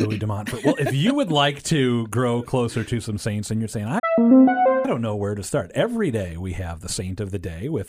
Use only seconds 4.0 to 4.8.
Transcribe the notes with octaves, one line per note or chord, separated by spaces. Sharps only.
E5
A#3
C4
F#5
C5